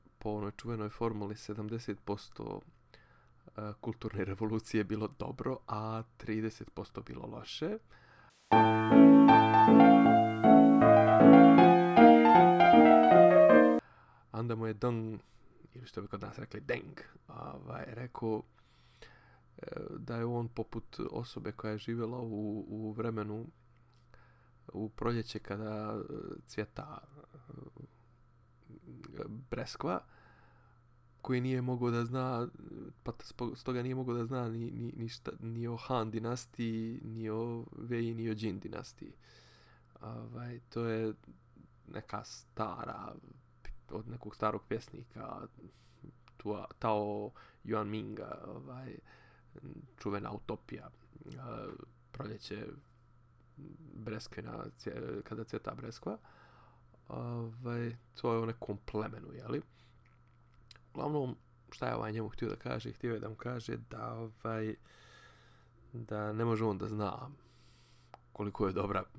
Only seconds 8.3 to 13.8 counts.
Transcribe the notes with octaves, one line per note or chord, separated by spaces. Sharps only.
A2 G5 A5
E3 A3 C#4
A2 G5 A5
G5 A5
E3 A3 C#4
F5 G5
A2 F5 G5
E3 A3 C#4 E5 F#5
A2 D#5 F5
G5
E5 F#5
E3 A3 C#4
F5 G5
F3 F#5 G#5
A#3 D#4 F5 G5
A5
F3 F#5 G#5
F5 G5
A#3 D#4
G5
E5 F#5
F#5
F3 D#5 F5
C#5 D#5
A#3 D#4 C5 D5